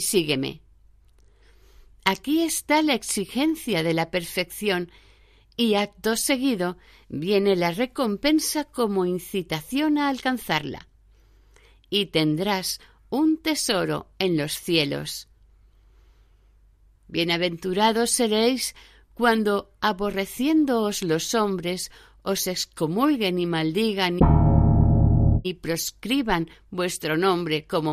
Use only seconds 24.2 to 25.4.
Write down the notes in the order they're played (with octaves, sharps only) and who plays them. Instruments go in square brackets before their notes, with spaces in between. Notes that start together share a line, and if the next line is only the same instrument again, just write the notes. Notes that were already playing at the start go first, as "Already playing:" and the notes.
[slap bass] D1 D#2 A2 C#3